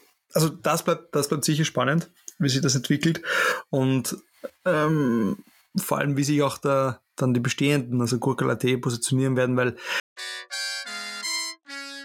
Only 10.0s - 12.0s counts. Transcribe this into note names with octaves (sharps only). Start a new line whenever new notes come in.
F#4 B4 C#5 D5
C#5 F5 G5
G#3 B3 F5
E4 B5 C6
C#4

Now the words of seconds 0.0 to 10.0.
also das bleibt, das bleibt sicher spannend, wie sich das entwickelt und ähm, vor allem, wie sich auch da dann die bestehenden, also Gurkel.at positionieren werden, weil